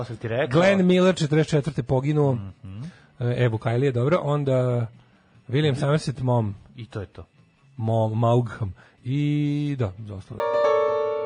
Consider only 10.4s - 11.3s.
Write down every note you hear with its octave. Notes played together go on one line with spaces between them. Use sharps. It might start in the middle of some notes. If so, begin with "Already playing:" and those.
Already playing: A#4 C#5 D5
D5
A4 C#5
A4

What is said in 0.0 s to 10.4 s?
sam ti rekao. Glenn Miller, 44. poginuo. E, Evo Kajlije, dobro. Onda William Somerset Mom, I to je to. Mom, Maugham. I da, za ostalo